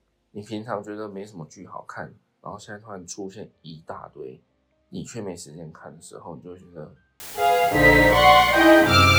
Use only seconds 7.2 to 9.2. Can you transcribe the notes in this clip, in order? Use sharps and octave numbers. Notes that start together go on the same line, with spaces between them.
G#4 B4 F5
A#1 D3 D#4 C5 B6
D5 F#5 C6 C#6
D#4 E4 G#4 D#5 G5
F#2 C3 D6 E6 F6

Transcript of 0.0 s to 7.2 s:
你平常觉得没什么剧好看，然后现在突然出现一大堆，你却没时间看的时候，你就觉得，